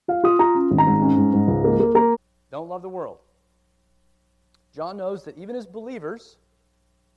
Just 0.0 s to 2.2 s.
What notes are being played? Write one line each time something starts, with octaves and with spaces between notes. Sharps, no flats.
F4 F5
F4 D#6
F4 A#5
C#4
G#1
A#5
G#2
C#4
G#2
G#2
C#2
A#3
A#3
A#3 A#5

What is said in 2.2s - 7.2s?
Don't love the world. John knows that even as believers,